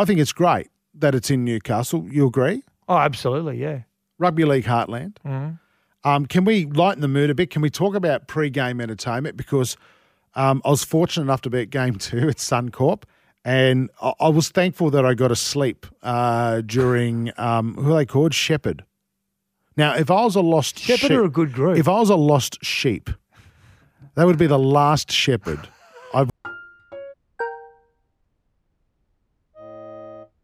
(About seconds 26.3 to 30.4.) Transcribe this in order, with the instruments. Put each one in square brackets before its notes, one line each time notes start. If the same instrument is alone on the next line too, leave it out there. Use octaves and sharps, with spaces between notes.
[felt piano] F6
C#5
[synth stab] A#4 G5
[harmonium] A2 D#5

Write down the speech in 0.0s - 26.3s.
think it's great that it's in Newcastle. You agree? Oh, absolutely, yeah. Rugby League Heartland. Mm-hmm. Um, can we lighten the mood a bit? Can we talk about pre-game entertainment? Because um, I was fortunate enough to be at game two at Suncorp, and I, I was thankful that I got to sleep uh, during um, who are they called Sheppard. Now, if I was a lost Sheppard sheep, are a good group. If I was a lost sheep, that would be the last shepherd I'd